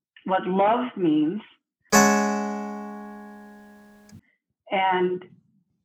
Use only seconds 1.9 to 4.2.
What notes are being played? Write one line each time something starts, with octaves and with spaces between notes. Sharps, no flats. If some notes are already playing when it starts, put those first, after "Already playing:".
G#3 C#4 E5 F#5 A5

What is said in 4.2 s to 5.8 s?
and